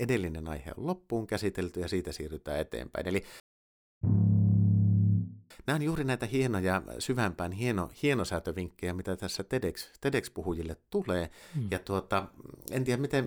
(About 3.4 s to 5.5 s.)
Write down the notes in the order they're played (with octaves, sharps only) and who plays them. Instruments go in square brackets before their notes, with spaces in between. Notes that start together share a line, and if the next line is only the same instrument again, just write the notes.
[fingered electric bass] G#2 F3 B3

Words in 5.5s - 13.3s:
nämä on juuri näitä hienoja, syvämpään hieno, hienosäätövinkkejä, mitä tässä TEDx, TEDx-puhujille tulee. Mm. Ja tuota, en tiedä, miten,